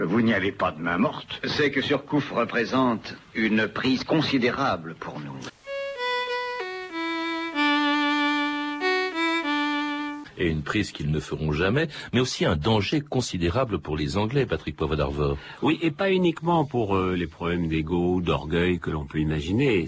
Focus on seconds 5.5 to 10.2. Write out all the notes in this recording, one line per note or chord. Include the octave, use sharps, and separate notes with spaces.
C#5
B4
B4
F#4
E4
D4
F#4
E4
D4